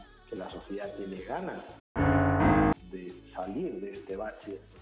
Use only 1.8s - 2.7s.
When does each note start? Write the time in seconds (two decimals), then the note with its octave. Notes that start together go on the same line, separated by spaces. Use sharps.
1.96 F#1 F#2 D3
2.40 G#1 G#2 D#3 A#3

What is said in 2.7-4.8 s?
de salir de este bache